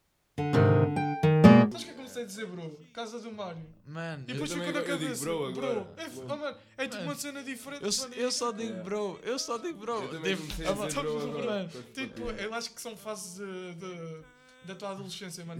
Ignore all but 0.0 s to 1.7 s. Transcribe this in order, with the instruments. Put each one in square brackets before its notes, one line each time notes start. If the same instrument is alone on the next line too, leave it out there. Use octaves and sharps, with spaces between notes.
[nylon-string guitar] D3
[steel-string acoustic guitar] G#2 C3 D#3
G5
[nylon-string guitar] D#3
[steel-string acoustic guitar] B2 G#3 [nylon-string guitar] A#3 A#4 D5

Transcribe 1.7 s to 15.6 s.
Sabes o que eu comecei a dizer, bro? Casa do Mário. Mano, E depois ficou na cabeça. bro Bro, agora. é, oh, mano, é tipo uma cena diferente. eu, mano, eu só é- digo Yeah. bro, eu só digo bro. Eu também Tipo, comecei a dizer bro Quando- Tipo, eu acho que são fases de, de- da tua adolescência, mano.